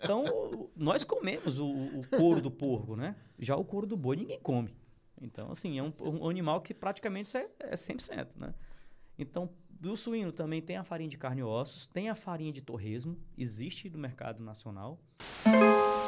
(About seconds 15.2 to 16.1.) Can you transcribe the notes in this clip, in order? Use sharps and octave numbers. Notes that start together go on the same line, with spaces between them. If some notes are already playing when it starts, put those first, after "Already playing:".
A3
C5
G#4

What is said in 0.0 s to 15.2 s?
Então, nós comemos o, o couro do porco, né? Já o couro do boi ninguém come. Então, assim, é um, um animal que praticamente é, é 100%, né? Então, do suíno também tem a farinha de carne e ossos, tem a farinha de torresmo, existe no mercado nacional